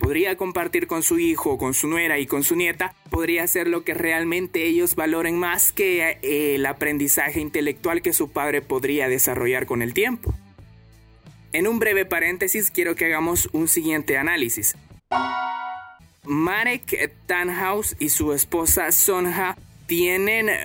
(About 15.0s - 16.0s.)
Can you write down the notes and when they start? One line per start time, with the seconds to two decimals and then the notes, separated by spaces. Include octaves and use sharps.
15.11 E5 F#5 A#5 B5 C#6 F6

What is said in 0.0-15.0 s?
podría compartir con su hijo, con su nuera y con su nieta, podría ser lo que realmente ellos valoren más que eh, el aprendizaje intelectual que su padre podría desarrollar con el tiempo. En un breve paréntesis quiero que hagamos un siguiente análisis.